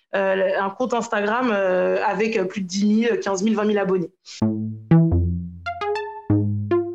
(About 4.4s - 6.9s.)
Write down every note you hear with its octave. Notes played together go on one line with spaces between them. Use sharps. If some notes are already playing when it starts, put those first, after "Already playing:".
A2
E3
F2
F5
G#4
A5
G#2
F4